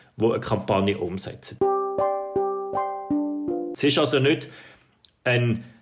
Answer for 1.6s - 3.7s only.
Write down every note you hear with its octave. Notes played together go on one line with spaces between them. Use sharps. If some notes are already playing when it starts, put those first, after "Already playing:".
G4
D5 G5 C6
G4
D5 G5 C6
D4
F4 B4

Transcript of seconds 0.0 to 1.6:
wo eine Kampagne umsetzen.